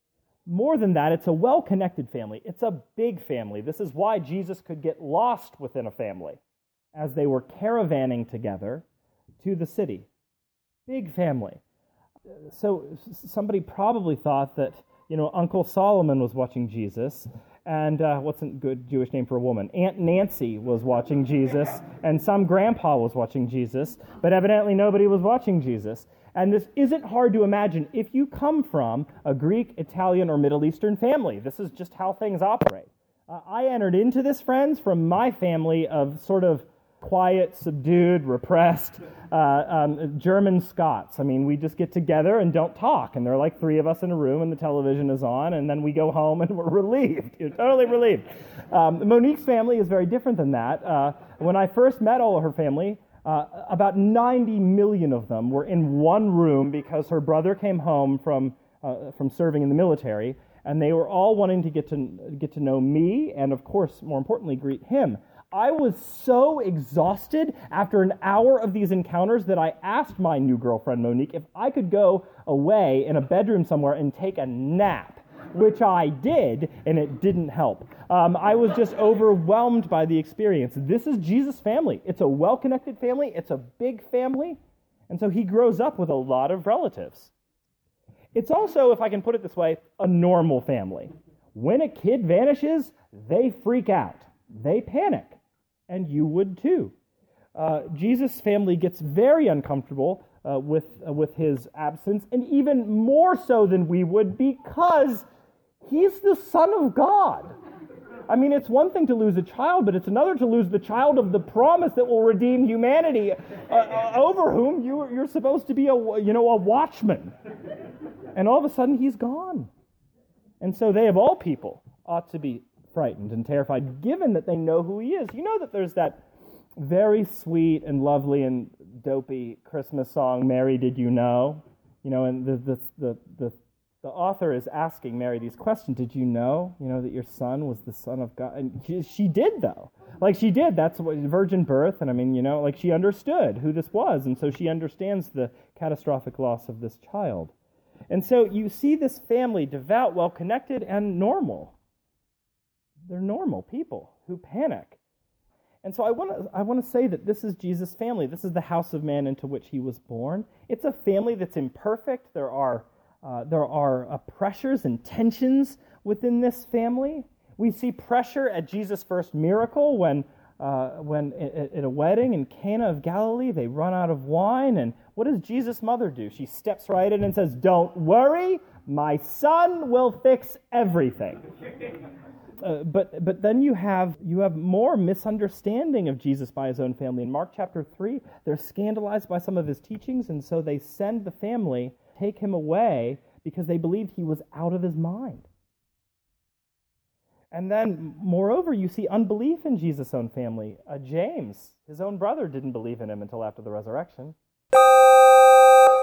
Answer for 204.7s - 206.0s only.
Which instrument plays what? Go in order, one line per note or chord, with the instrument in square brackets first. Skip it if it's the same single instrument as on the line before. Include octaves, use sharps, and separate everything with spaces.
[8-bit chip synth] C5 G5 D#6